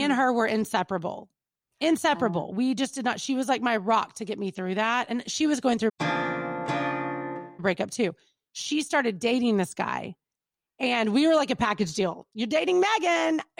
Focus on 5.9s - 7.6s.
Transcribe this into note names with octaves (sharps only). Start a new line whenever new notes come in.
E2 C#3 F3 A#3 D4
C#3 F3 A#3 D4